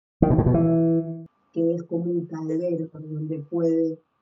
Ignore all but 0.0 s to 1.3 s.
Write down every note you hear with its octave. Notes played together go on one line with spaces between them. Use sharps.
D#3
B2
A2
B2
E3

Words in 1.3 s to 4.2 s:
que es como un caldero donde puede